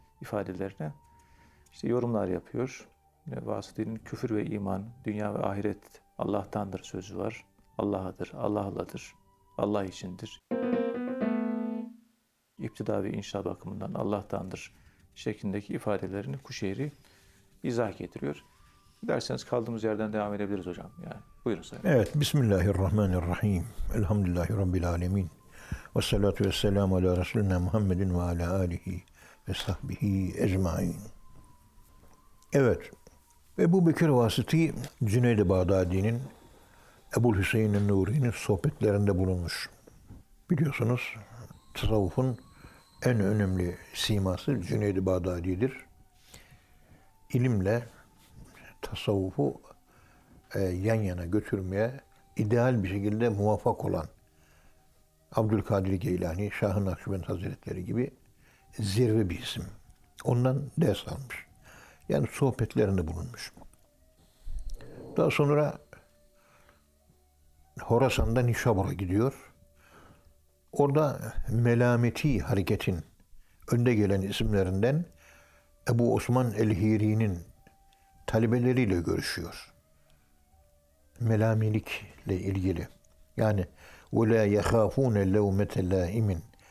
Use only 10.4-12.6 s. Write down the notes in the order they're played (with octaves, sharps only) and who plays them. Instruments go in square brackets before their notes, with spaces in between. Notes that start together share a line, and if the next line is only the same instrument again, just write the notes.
[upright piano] A#3 C4
B3
A#3 C4
B3
C4
A3 B3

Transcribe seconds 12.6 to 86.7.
İptida ve inşa bakımından Allah'tandır şeklindeki ifadelerini Kuşeyri izah getiriyor. Derseniz kaldığımız yerden devam edebiliriz hocam. Yani buyurun sayın. Evet, Bismillahirrahmanirrahim. Elhamdülillahi Rabbil alemin. Ve salatu ve selamu ala Resulina Muhammedin ve ala alihi ve sahbihi ecmain. Evet, Ebu Bekir Vasıti Cüneyd-i Bağdadi'nin Ebu Hüseyin Nuri'nin sohbetlerinde bulunmuş. Biliyorsunuz tasavvufun en önemli siması Cüneyd-i Bağdadi'dir. İlimle tasavvufu e, yan yana götürmeye ideal bir şekilde muvaffak olan Abdülkadir Geylani, Şah-ı Nakşibend Hazretleri gibi zirve bir isim. Ondan ders almış. Yani sohbetlerinde bulunmuş. Daha sonra Horasan'da Nişabur'a gidiyor. Orada Melameti hareketin önde gelen isimlerinden Ebu Osman el-Hiri'nin talebeleriyle görüşüyor. Melamilikle ilgili. Yani وَلَا يَخَافُونَ لَوْمَةَ لَائِمٍ